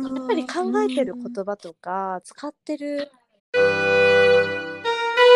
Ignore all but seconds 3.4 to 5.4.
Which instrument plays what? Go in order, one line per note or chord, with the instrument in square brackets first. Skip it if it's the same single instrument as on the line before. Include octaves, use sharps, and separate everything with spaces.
[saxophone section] G2 E3 B4
A#4
B4